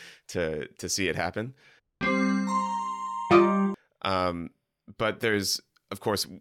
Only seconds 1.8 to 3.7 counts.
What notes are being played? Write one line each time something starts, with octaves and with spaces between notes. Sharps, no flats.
G3 C4
A#5 C6
G3 F4 D5 D#5 D6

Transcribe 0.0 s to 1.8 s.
to to see it happen.